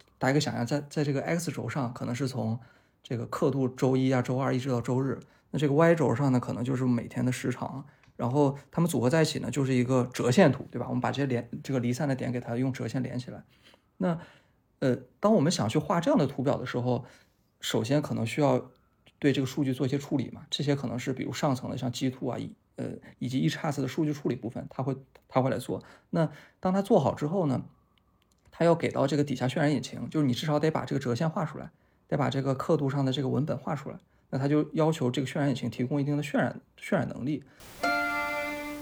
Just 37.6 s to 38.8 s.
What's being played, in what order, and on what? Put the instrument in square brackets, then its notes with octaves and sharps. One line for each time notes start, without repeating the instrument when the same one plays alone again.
[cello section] D4 [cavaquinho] F5